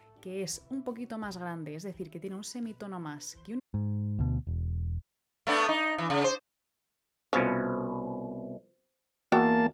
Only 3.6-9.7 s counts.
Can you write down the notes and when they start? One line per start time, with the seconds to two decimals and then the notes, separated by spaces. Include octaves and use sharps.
3.74 G#2
4.19 D2 B2
4.47 E1
5.47 A3 B3 D4
5.69 D#4
5.98 E3
6.10 C#3
6.24 C5
7.33 C2 B2 F3 C#4
9.32 E2 A#3 F#4 G5 A5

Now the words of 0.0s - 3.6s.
que es un poquito más grande, es decir, que tiene un semitono más que un